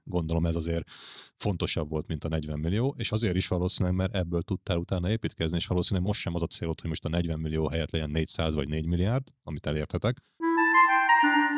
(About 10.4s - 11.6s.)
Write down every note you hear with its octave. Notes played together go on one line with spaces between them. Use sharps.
E4
A5
C6
G5
A#5
D4
D4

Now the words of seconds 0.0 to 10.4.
Gondolom ez azért fontosabb volt, mint a 40 millió, és azért is valószínűleg, mert ebből tudtál utána építkezni, és valószínűleg most sem az a célod, hogy most a 40 millió helyett legyen 400 vagy 4 milliárd, amit elértetek,